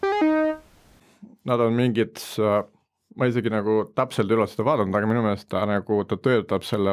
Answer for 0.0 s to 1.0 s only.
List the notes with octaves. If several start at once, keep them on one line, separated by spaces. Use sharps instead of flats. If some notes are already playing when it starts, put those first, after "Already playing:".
G4
G#4
D#4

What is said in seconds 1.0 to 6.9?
nad on mingid äh, ma isegi nagu täpselt ole seda vaadanud, aga minu meelest ta nagu, ta töötab selle